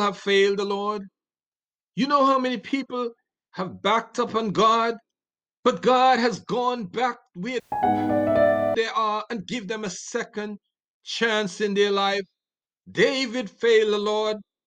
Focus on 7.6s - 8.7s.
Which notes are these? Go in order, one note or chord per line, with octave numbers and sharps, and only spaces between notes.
G#5
G#2 G#3 B3 F#5
D5
E5
D5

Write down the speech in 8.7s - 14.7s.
they are and give them a second chance in their life. David failed the Lord.